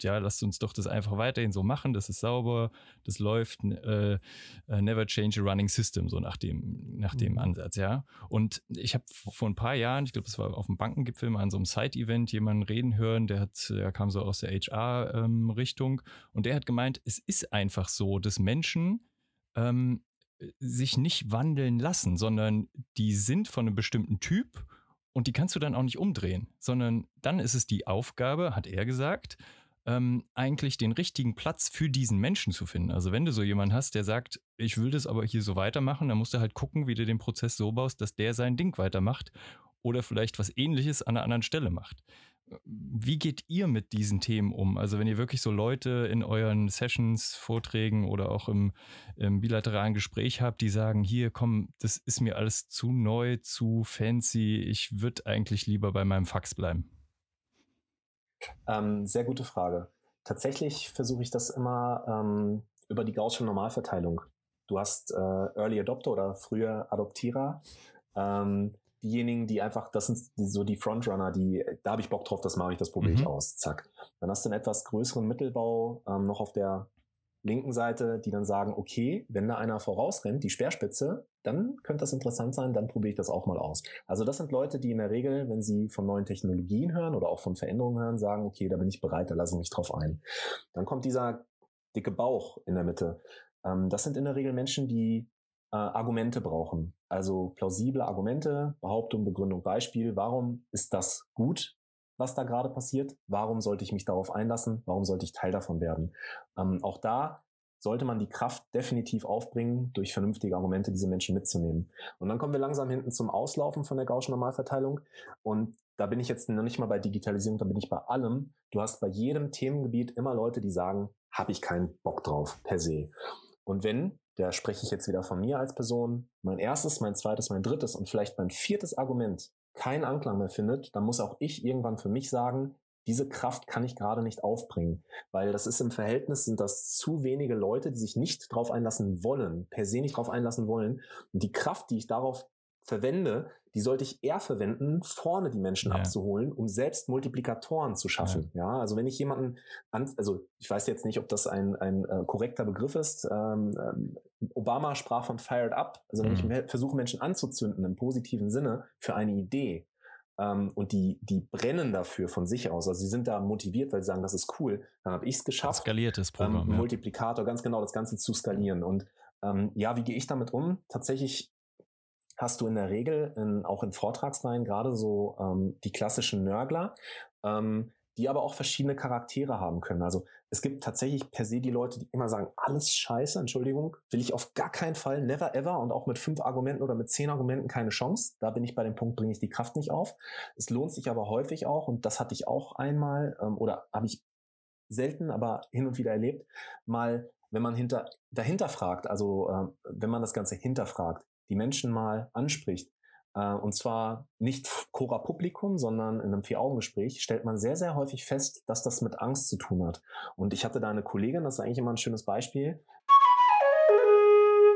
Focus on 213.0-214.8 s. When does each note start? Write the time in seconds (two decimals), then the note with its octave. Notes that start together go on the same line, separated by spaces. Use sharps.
213.09 C#6
213.20 C#6
213.25 B5
213.37 B5
213.49 G#5
213.61 C#5
213.72 D#5
213.89 G#4
213.98 B4
214.04 G#4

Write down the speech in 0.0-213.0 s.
Ja, lasst uns doch das einfach weiterhin so machen, das ist sauber, das läuft, äh, äh never change a running system, so nach dem, nach dem mhm. Ansatz, ja. Und ich habe vor ein paar Jahren, ich glaube, das war auf dem Bankengipfel mal an so einem Side-Event jemanden reden hören, der hat, der kam so aus der HR richtung Und der hat gemeint, es ist einfach so, dass Menschen ähm, sich nicht wandeln lassen, sondern die sind von einem bestimmten Typ und die kannst du dann auch nicht umdrehen, sondern dann ist es die Aufgabe, hat er gesagt, ähm, eigentlich den richtigen Platz für diesen Menschen zu finden. Also wenn du so jemanden hast, der sagt, ich will das aber hier so weitermachen, dann musst du halt gucken, wie du den Prozess so baust, dass der sein Ding weitermacht oder vielleicht was ähnliches an einer anderen Stelle macht. Wie geht ihr mit diesen Themen um? Also wenn ihr wirklich so Leute in euren Sessions, Vorträgen oder auch im, im bilateralen Gespräch habt, die sagen, hier komm, das ist mir alles zu neu, zu fancy, ich würde eigentlich lieber bei meinem Fax bleiben. Ähm, sehr gute Frage. Tatsächlich versuche ich das immer ähm, über die Gaußsche Normalverteilung. Du hast äh, Early Adopter oder früher Adoptierer Ähm, diejenigen, die einfach, das sind so die Frontrunner, die, da habe ich Bock drauf, das mache ich, das probiere ich mhm. aus, zack. Dann hast du einen etwas größeren Mittelbau ähm, noch auf der linken Seite, die dann sagen, okay, wenn da einer vorausrennt, die Speerspitze, dann könnte das interessant sein, dann probiere ich das auch mal aus. Also das sind Leute, die in der Regel, wenn sie von neuen Technologien hören oder auch von Veränderungen hören, sagen, okay, da bin ich bereit, da lasse ich mich drauf ein. Dann kommt dieser dicke Bauch in der Mitte. Ähm, das sind in der Regel Menschen, die äh, Argumente brauchen. Also plausible Argumente, Behauptung, Begründung, Beispiel. Warum ist das gut, was da gerade passiert? Warum sollte ich mich darauf einlassen? Warum sollte ich Teil davon werden? Ähm, auch da sollte man die Kraft definitiv aufbringen, durch vernünftige Argumente diese Menschen mitzunehmen. Und dann kommen wir langsam hinten zum Auslaufen von der Gaußschen Normalverteilung. Und da bin ich jetzt noch nicht mal bei Digitalisierung, da bin ich bei allem. Du hast bei jedem Themengebiet immer Leute, die sagen, habe ich keinen Bock drauf, per se. Und wenn da spreche ich jetzt wieder von mir als Person, mein erstes, mein zweites, mein drittes und vielleicht mein viertes Argument keinen Anklang mehr findet, dann muss auch ich irgendwann für mich sagen, diese Kraft kann ich gerade nicht aufbringen, weil das ist im Verhältnis sind das zu wenige Leute, die sich nicht drauf einlassen wollen, per se nicht drauf einlassen wollen. Und die Kraft, die ich darauf verwende, die sollte ich eher verwenden, vorne die Menschen ja. abzuholen, um selbst Multiplikatoren zu schaffen. Ja. ja, also wenn ich jemanden, an, also ich weiß jetzt nicht, ob das ein, ein äh, korrekter Begriff ist. Ähm, ähm, Obama sprach von fired up. Also wenn mhm. ich versuche, Menschen anzuzünden im positiven Sinne für eine Idee, ähm, und die, die brennen dafür von sich aus. Also sie sind da motiviert, weil sie sagen, das ist cool. Dann habe ich es geschafft. Skaliertes Programm. Ähm, ja. Multiplikator, ganz genau das Ganze zu skalieren. Und ähm, ja, wie gehe ich damit um? Tatsächlich hast du in der Regel in, auch in Vortragsreihen gerade so ähm, die klassischen Nörgler, ähm, die aber auch verschiedene Charaktere haben können. Also es gibt tatsächlich per se die Leute, die immer sagen, alles scheiße, Entschuldigung, will ich auf gar keinen Fall, never ever und auch mit fünf Argumenten oder mit zehn Argumenten keine Chance. Da bin ich bei dem Punkt, bringe ich die Kraft nicht auf. Es lohnt sich aber häufig auch, und das hatte ich auch einmal, ähm, oder habe ich selten, aber hin und wieder erlebt, mal, wenn man hinter, dahinter fragt, also äh, wenn man das Ganze hinterfragt, die Menschen mal anspricht, äh, und zwar nicht Cora Publikum, sondern in einem Vier-Augen-Gespräch stellt man sehr, sehr häufig fest, dass das mit Angst zu tun hat. Und ich hatte da eine Kollegin, das ist eigentlich immer ein schönes Beispiel,